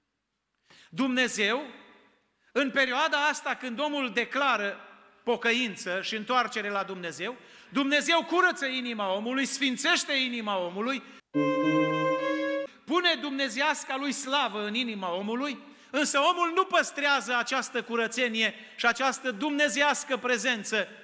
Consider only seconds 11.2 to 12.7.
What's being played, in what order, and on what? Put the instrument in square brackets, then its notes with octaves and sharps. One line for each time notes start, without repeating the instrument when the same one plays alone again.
[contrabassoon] D3 [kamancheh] C5
[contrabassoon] D#3 [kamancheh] C5
[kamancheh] C5
C#5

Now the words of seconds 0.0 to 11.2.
Dumnezeu, în perioada asta când omul declară pocăință și întoarcere la Dumnezeu, Dumnezeu curăță inima omului, sfințește inima omului,